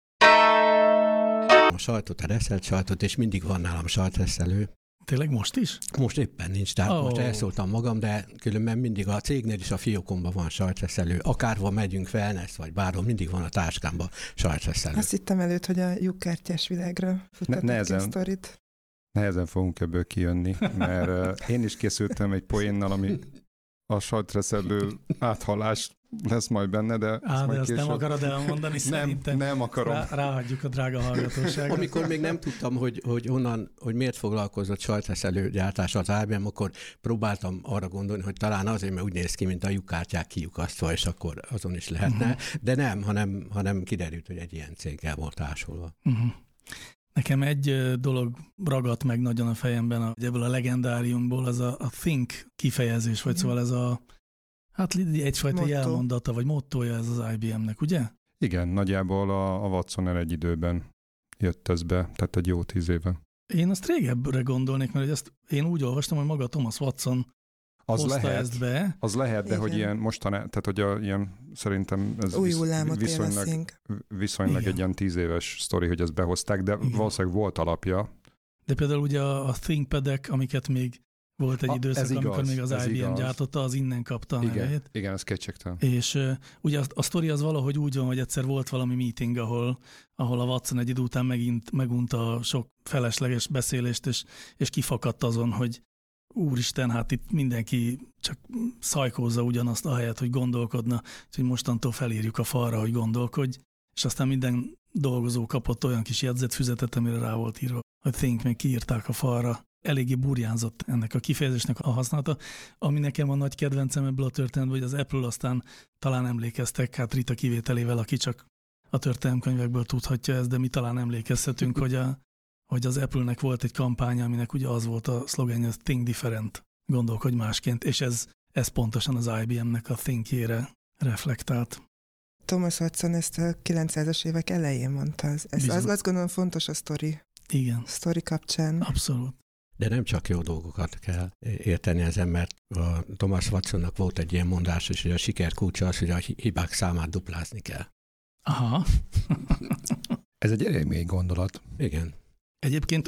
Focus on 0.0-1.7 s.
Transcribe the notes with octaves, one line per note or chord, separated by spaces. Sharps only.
A3 D#4 A4 E5
D#4 F#4 A4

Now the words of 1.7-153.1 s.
a sajtot, a reszelt sajtot, és mindig van nálam sajtreszelő. Tényleg most is? Most éppen nincs, tehát oh. most elszóltam magam, de különben mindig a cégnél is a fiókomban van sajtreszelő. Akárva megyünk wellness, vagy bárhol, mindig van a táskámban sajtreszelő. Azt hittem előtt, hogy a lyukkártyás világra futtatok ne, nehezen, sztorit. Nehezen fogunk ebből kijönni, mert én is készültem egy poénnal, ami a sajtreszelő áthallás lesz majd benne, de... Á, de azt később... nem akarod elmondani szerintem. Nem, nem akarom. Rá, ráhagyjuk a drága hallgatóságot. Amikor még nem tudtam, hogy, hogy onnan, hogy miért foglalkozott sajtreszelő gyártás az IBM, akkor próbáltam arra gondolni, hogy talán azért, mert úgy néz ki, mint a lyukkártyák kiukasztva, és akkor azon is lehetne, uh-huh. de nem, hanem, hanem kiderült, hogy egy ilyen céggel volt társulva. Uh-huh. Nekem egy dolog ragadt meg nagyon a fejemben, ebből a legendáriumból, az a, a think kifejezés, vagy mm. szóval ez a, hát egyfajta Motto. jelmondata, vagy mottoja ez az IBM-nek, ugye? Igen, nagyjából a, a Watson el egy időben jött ez be, tehát egy jó tíz éve. Én azt régebbre gondolnék, mert ezt én úgy olvastam, hogy maga Thomas Watson az lehet, ezt be. Az lehet, de Igen. hogy ilyen mostaná, tehát hogy a, ilyen szerintem ez Új visz, viszonylag, viszonylag egy ilyen tíz éves sztori, hogy ezt behozták, de Igen. valószínűleg volt alapja. De például ugye a, a ThinkPad-ek, amiket még volt egy a, időszak, igaz, amikor még az IBM igaz. gyártotta, az innen kapta a igen, nevét. Igen, ez kétségtelen. És uh, ugye a, a sztori az valahogy úgy van, hogy egyszer volt valami meeting, ahol, ahol a Watson egy idő után megint megunta sok felesleges beszélést, és, és kifakadt azon, hogy úristen, hát itt mindenki csak szajkózza ugyanazt a helyet, hogy gondolkodna, hogy mostantól felírjuk a falra, hogy gondolkodj, és aztán minden dolgozó kapott olyan kis jegyzetfüzetet, amire rá volt írva, hogy think, meg kiírták a falra. Eléggé burjánzott ennek a kifejezésnek a használata, ami nekem a nagy kedvencem ebből a történetből, hogy az Apple aztán talán emlékeztek, hát Rita kivételével, aki csak a történelmkönyvekből tudhatja ezt, de mi talán emlékezhetünk, hogy a hogy az Apple-nek volt egy kampánya, aminek ugye az volt a szlogenje, hogy Think Different, gondolkodj másként, és ez, ez pontosan az IBM-nek a thinkjére reflektált. Thomas Watson ezt a 900-as évek elején mondta. Ez, ez az, azt gondolom fontos a sztori. Igen. Sztori kapcsán. Abszolút. De nem csak jó dolgokat kell érteni ezen, mert a Thomas Watsonnak volt egy ilyen mondás, hogy a siker kulcsa az, hogy a hibák számát duplázni kell. Aha. Ez egy elég gondolat. Igen. Egyébként